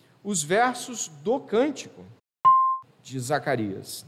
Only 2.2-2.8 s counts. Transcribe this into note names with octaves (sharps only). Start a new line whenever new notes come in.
C6